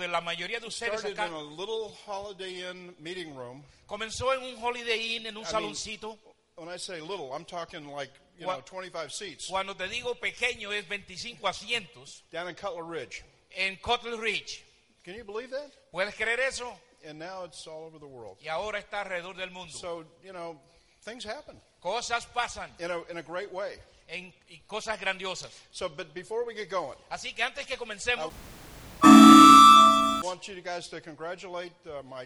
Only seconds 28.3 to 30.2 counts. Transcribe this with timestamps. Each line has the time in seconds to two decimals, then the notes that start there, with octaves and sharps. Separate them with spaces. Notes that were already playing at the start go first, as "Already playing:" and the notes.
29.04 A3 C#4 D#4 E5 D6